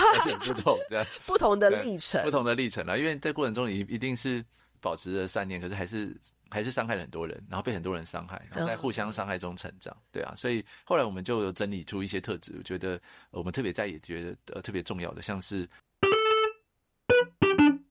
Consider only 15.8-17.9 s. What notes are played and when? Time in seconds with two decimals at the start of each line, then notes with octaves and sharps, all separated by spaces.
16.03 G4
16.12 A4
17.10 B4
17.43 G4
17.59 D4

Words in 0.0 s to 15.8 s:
有点不同，的不同的历程，不同的历程啊。因为在过程中，你一定是保持了三年，可是还是。还是伤害了很多人，然后被很多人伤害，然后在互相伤害中成长，对啊，所以后来我们就有整理出一些特质，我觉得我们特别在意，觉得呃特别重要的，像是